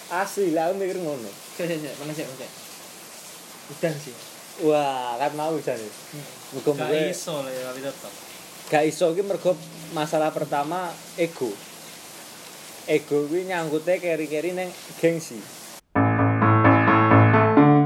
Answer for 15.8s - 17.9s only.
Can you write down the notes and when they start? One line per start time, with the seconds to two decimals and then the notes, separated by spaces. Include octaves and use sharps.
15.95 A1
16.18 A1
16.42 A2
16.64 A1
16.87 A2
17.11 A1
17.33 A3
17.57 D3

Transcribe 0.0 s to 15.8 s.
Asli lah aku mikir ngono. Sik sik, mana. Udah sih. Wah, kan mau jane. Hmm. Gak iso lah ya, tapi tetep. gak iso ki mergo masalah pertama ego. Ego kuwi nyangkute keri-keri ning gengsi.